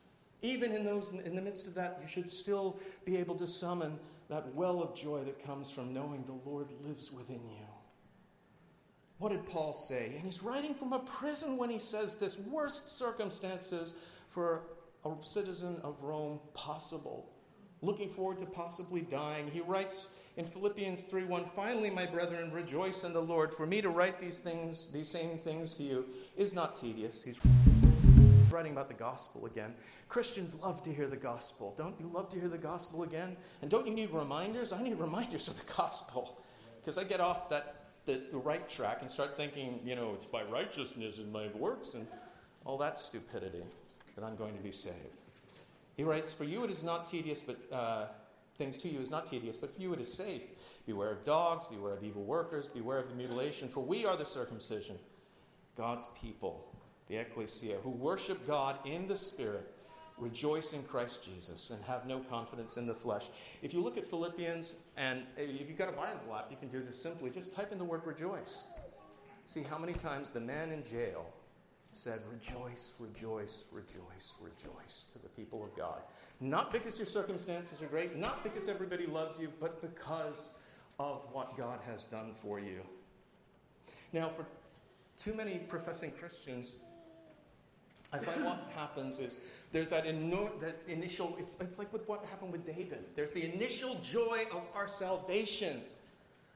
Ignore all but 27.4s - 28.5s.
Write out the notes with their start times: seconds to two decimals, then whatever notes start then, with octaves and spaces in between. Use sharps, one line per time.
27.45 B2
27.67 A#2 A3
27.83 D#3 E3
28.04 C3 A3
28.16 G#2 C#3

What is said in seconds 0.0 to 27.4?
Even in those in the midst of that, you should still be able to summon that well of joy that comes from knowing the Lord lives within you. What did Paul say? And he's writing from a prison when he says this worst circumstances for a citizen of Rome possible, looking forward to possibly dying. He writes in Philippians 3:1, "Finally, my brethren, rejoice in the Lord. For me to write these things, these same things to you is not tedious." He's